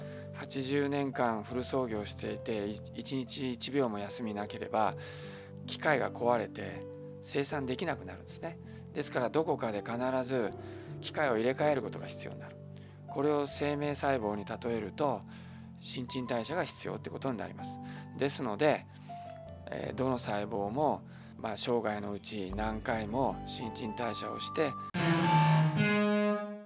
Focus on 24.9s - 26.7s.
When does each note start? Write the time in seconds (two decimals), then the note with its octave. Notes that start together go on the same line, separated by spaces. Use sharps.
24.95 E3 F3
25.24 D#3 A5
25.77 G#3